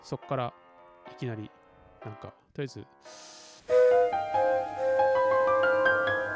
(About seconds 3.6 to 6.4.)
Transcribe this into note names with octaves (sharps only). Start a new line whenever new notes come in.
B4 D#5
F5
G5
C5 G#5
C5
G#5
B5
C6
D6
F6
G6
G#6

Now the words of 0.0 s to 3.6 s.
そっから、いきなり、なんか、とりあえず、